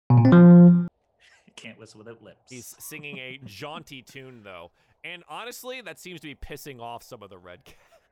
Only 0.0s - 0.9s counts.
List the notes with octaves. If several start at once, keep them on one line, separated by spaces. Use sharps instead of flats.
B2
A#2
C4
F3